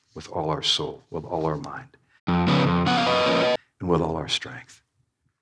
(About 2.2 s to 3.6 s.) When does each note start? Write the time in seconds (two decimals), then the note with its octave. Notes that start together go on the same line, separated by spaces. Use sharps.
2.28 F2
2.47 C#3 F3 B3
2.67 F2
2.86 C#3 F3 B3 F#5
2.97 F5
3.06 F#2 B4 D#5
3.26 F3 A#3 C#4